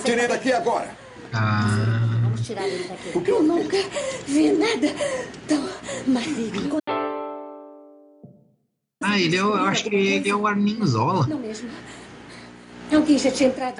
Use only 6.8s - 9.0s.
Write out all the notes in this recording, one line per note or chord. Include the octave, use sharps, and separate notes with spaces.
D4 G4 A4 C5 E5